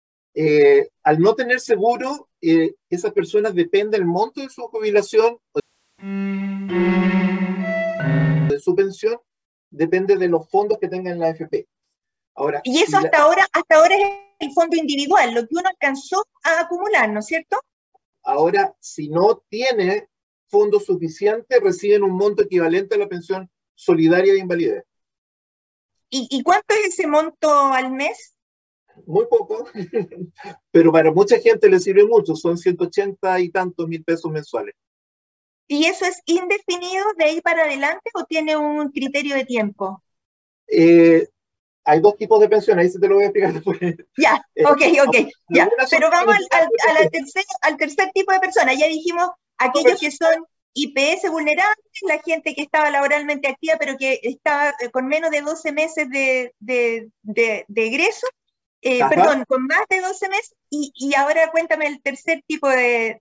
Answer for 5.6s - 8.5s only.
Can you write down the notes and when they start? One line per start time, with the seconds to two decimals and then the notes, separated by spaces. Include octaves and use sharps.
6.02 G3
6.70 F#3 G3 F4
7.60 E5
8.00 C3 D#3 F3 C#4